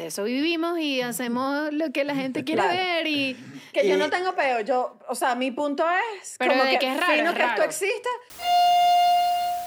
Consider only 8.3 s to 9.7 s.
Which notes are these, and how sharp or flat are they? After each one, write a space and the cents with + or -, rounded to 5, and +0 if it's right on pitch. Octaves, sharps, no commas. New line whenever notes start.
F5 +20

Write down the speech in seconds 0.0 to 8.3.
de eso vivimos y hacemos lo que la gente quiere Claro. ver y... Que yo no tengo peo. Yo, o sea, mi punto es Pero como de que, que es raro, es que esto exista,